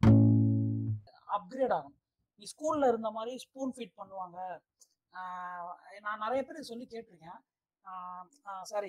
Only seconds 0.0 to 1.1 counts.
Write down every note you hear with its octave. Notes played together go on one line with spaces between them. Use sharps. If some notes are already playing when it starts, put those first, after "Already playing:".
A2 C#4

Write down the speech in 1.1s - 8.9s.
அப்கிரேட் ஆகணும். நீ ஸ்கூல்ல இருந்த மாதிரி ஸ்பூன் ஃபீட் பண்ணுவாங்க. நான் நிறைய பேர் சொல்லி கேட்டிருக்கேன். சார்